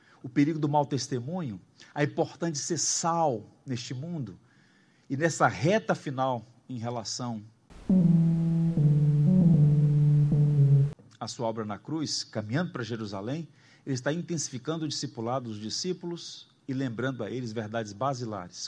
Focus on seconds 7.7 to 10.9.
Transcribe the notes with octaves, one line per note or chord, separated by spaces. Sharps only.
F#3
E3
D3
F#3
E3
D3
D3
C#3